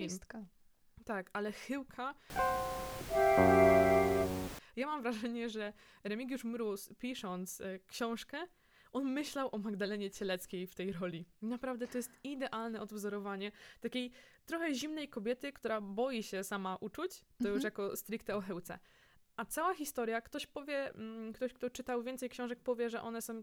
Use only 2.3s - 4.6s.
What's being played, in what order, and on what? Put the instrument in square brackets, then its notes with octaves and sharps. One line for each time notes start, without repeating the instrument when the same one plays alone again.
[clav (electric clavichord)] C5 F#5 G5
[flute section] G4 E5 F5
[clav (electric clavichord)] F#2